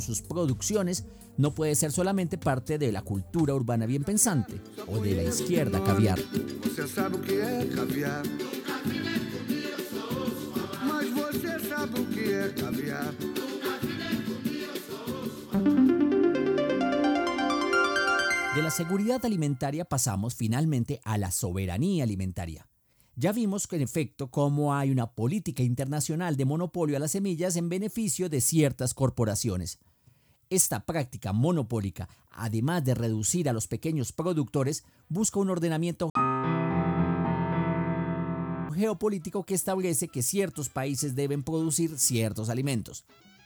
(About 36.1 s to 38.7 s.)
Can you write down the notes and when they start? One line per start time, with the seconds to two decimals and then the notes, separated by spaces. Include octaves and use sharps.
36.15 C3 D#6
36.43 E3
36.70 F2
36.98 F2
37.25 C3
37.52 E3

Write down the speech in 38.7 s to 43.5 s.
geopolítico que establece que ciertos países deben producir ciertos alimentos.